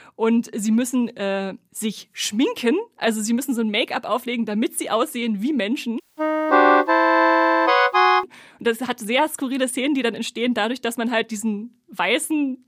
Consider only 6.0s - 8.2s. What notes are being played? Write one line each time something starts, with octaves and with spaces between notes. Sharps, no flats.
D#4
D4 F#4 G4 C5
E4 C5 A5
B4 C#5 F#5 C6 D#6
F#4 G#5 C6 D#6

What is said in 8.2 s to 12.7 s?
Und das hat sehr skurrile Szenen, die dann entstehen, dadurch, dass man halt diesen weißen,